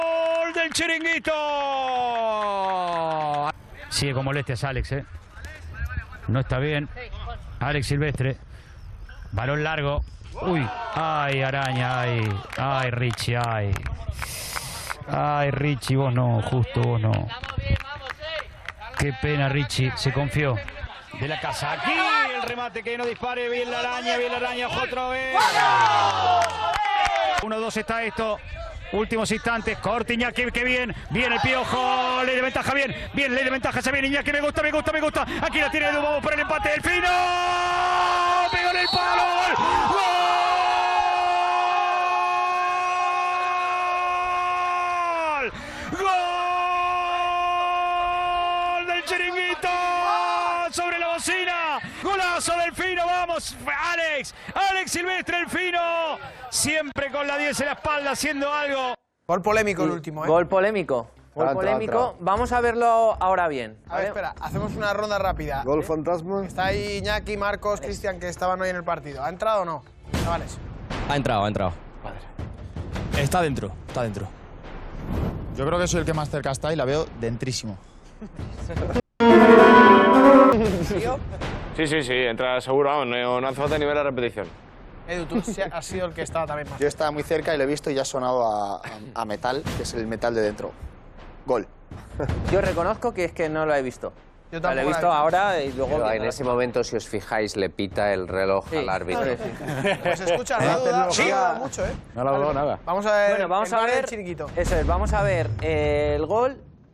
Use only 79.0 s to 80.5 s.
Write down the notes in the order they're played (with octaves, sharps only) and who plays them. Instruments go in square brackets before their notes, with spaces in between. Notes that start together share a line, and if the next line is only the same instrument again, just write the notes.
[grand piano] A#3
[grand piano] A3 [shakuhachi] F4
[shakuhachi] B3
[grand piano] A3 [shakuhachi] A#3
[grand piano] G3 [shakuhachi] B3
[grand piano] G3
[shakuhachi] C4
C#4
C4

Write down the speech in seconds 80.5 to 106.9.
Sí, sí, sí, entra seguro, vamos, no, no hace falta ni ver la repetición. Edu, tú sí has sido el que estaba también más. Yo estaba muy cerca y lo he visto y ya ha sonado a, a- a metal, que es el metal de dentro. Gol. Yo reconozco que es que no lo he visto. Yo O sea, lo he tampoco visto la he ahora y luego... Pero en ese momento, si os fijáis, le pita el reloj al árbitro. Pues escucha, no ha dudado, no ha tecnología. dudado mucho, ¿eh? No le ha dudado nada. Vamos a ver Bueno, vamos el a ver. chiringuito. Eso es, vamos a ver eh, el gol,